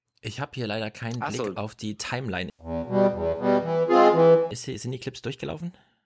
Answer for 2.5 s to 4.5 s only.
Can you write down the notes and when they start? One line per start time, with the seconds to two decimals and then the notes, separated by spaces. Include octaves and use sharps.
2.61 E2
2.86 B2 G3
3.12 E2
3.37 B2 G3
3.63 E3
3.88 G#3 C4 F4 G#4
4.14 E3